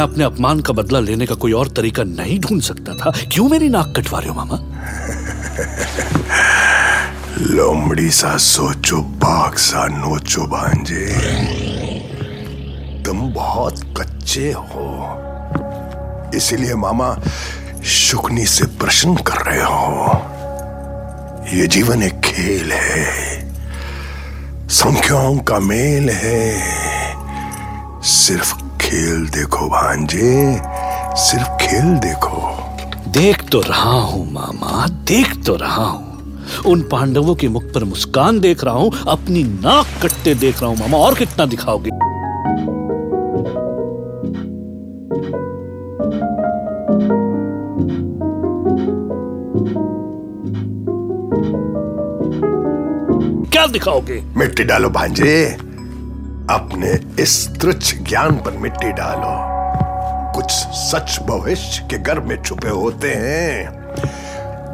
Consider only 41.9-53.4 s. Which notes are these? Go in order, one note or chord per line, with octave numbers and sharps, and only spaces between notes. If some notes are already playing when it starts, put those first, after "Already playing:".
Already playing: F#1 F#2 F3 F#5
A#5
G#5
D#2 D#3 G#3 F#5
B4
A#4
F#4
B1 B2 F#3 A#4
B4
D#5
B4
A#4
F2 F3 G#3
F#1 F#2 D3 F#3 A#4
B4
D2 D3 G#3 D5
F5
D#5
F5
D#5
G#1 G#2 F3 G#3 D5
A#4
D4
F#1 F2 D3 F3
D#4
F4
F2 F3 G#3 F#4
G#4
B4
A#1 G#2 F#3 F4
D#4
G#1 G#2 F#3
F4
F#4
F1 D#2 D#3 G#3 A#4
B4
D5
D5
D#2 D#3 F#3 B4
G#4
F#4
D4
D#4
F1 D#2 D#3 G#3 F4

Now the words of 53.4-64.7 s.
क्या दिखाओगे? मिट्टी डालो भांजे अपने इस तुच्छ ज्ञान पर मिट्टी डालो। कुछ सच भविष्य के गर्भ में छुपे होते हैं